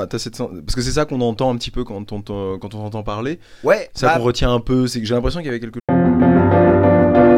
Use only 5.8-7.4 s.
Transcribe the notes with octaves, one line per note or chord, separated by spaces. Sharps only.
C3 F3
E2
C3 F3
G2
F3 B3 D4
G2
F3 B3 D4
E2
B2 B3 D4 F4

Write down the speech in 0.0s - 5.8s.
cette parce que c'est ça qu'on entend un petit peu quand on, quand on entend parler. Ouais, ça bah, qu'on retient un peu, c'est que j'ai l'impression qu'il y avait quelque